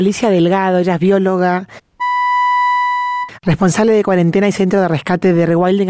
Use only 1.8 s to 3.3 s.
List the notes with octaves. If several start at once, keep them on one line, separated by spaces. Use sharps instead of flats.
B5